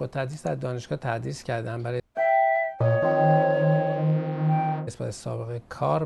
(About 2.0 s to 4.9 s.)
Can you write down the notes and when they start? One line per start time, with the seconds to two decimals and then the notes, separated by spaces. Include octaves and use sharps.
2.17 E5 G5
2.80 A#2 C#5 D#5
3.02 D#3 F3 C4
4.48 G5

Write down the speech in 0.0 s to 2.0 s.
و تدریس در دانشگاه تدریس کردم. برای